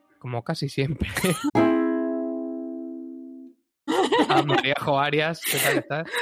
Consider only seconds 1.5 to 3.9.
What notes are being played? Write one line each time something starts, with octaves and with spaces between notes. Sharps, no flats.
C4 E4 G#4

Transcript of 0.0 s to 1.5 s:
como casi siempre,